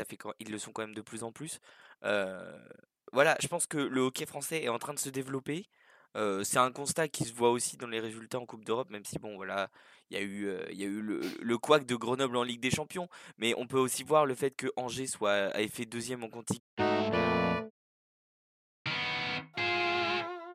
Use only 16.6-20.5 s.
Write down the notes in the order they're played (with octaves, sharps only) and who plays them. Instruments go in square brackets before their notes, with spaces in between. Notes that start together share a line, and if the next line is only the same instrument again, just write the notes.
[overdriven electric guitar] G#2 E5 [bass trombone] A3 [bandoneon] D#4 [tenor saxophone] F#4
[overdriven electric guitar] F2 [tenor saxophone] A#2 [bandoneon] B4 D5
[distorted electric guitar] D#3 B3
[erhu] F4 [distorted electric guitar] G#4 C5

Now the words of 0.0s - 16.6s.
Ça fait qu'ils le sont quand même de plus en plus. Euh, voilà, je pense que le hockey français est en train de se développer. Euh, c'est un constat qui se voit aussi dans les résultats en Coupe d'Europe, même si bon, voilà, il y a eu, euh, y a eu le, le couac de Grenoble en Ligue des Champions. Mais on peut aussi voir le fait que Angers soit, ait fait deuxième en Conti